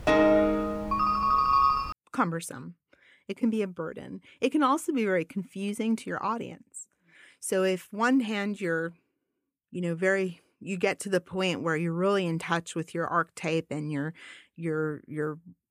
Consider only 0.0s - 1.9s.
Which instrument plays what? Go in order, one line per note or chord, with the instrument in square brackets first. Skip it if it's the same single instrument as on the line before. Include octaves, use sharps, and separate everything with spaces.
[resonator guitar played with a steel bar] G#3 D#4 A#4 [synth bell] D#5
[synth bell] C#6
D#6
C#6
D#6
C#6
D#6
C#6
D#6
C#6
D#6
C#6
D#6